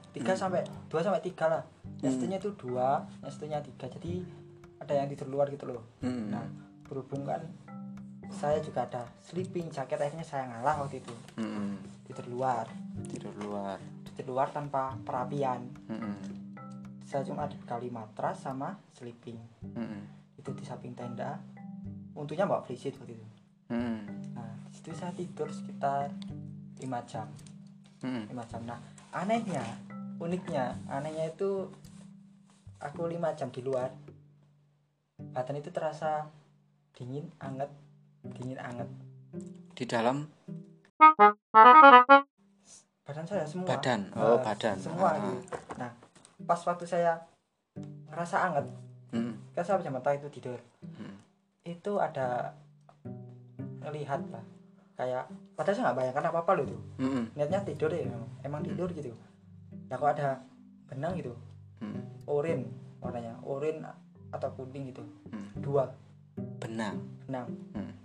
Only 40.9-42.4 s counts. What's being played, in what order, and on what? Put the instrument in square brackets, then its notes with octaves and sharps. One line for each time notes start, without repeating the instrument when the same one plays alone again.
[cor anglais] D#4
G#3
A3
B3
D#4
C#4
B3
C#4